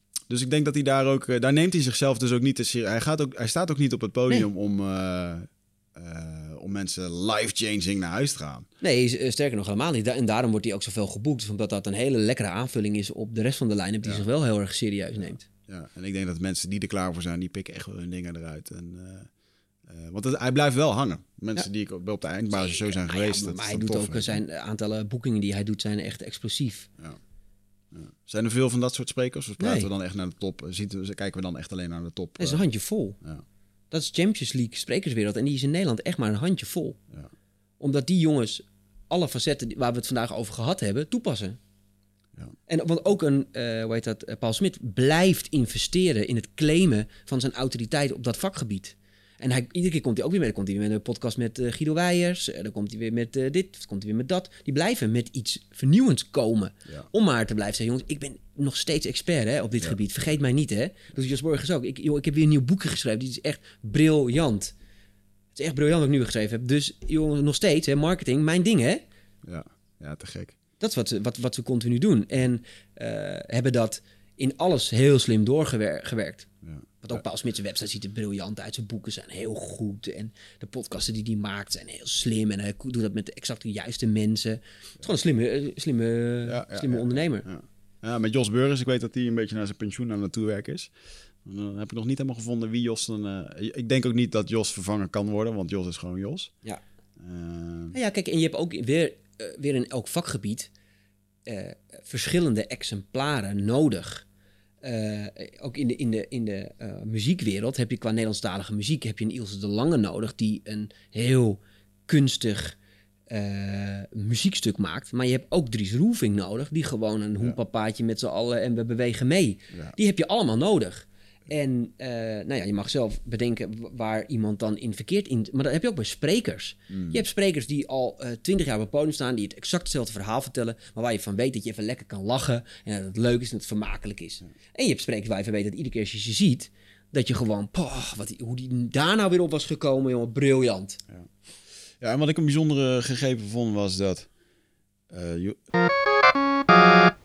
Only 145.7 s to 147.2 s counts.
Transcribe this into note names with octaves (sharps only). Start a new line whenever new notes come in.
F3 A#4
C#5
G#4 C#5
C5 D5 E5 F#5 C6 D6
C#4
F3 F#3 G#4 D#5 F5 D6